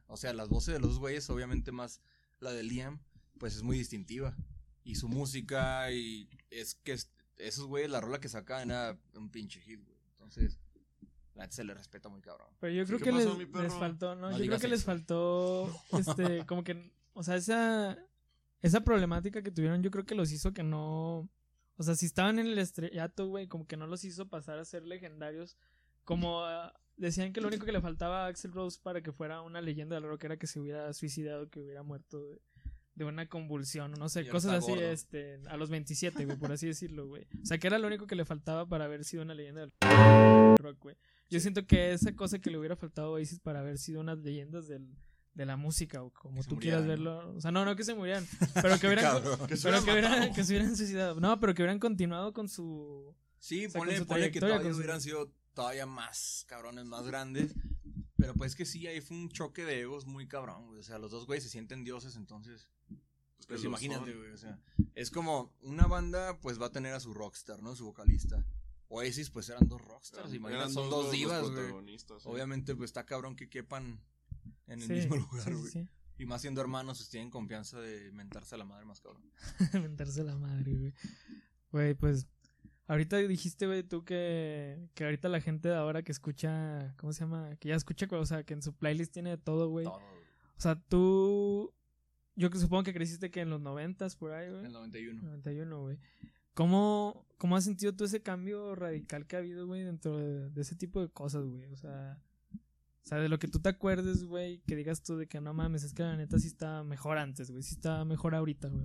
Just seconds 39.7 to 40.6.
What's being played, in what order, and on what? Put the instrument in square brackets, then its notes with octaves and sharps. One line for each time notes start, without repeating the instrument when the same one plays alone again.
[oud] G2
A2